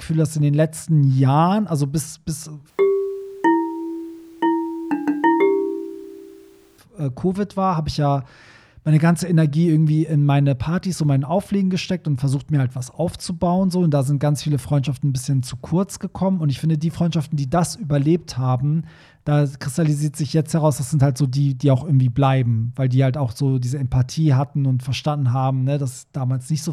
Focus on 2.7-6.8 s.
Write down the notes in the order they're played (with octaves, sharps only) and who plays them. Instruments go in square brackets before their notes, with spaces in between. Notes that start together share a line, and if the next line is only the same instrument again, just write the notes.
[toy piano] G4
E4
E4
D4
D4
E4
G4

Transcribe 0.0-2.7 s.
Gefühl, dass in den letzten Jahren, also bis, bis